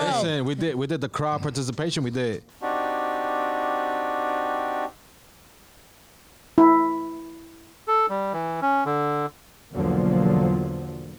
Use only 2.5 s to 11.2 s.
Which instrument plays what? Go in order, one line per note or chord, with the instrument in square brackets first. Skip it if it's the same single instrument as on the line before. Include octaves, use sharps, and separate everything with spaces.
[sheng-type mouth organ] C4 D4 D#4 F#4 G4
[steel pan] E4
[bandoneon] A4
G3
E3
C#4
D3
[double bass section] B1 E2 D3 F3 F#3 A#3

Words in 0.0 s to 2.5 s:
listen, we did we did the crowd participation. We did.